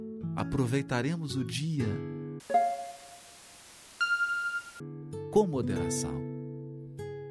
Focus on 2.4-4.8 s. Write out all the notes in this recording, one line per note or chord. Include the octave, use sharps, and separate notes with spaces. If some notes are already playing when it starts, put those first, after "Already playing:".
C#5 F5
F6